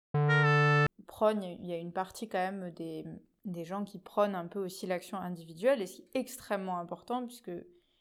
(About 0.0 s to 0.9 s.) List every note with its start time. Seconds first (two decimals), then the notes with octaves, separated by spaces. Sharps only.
0.14 D3
0.29 A#4
0.44 A4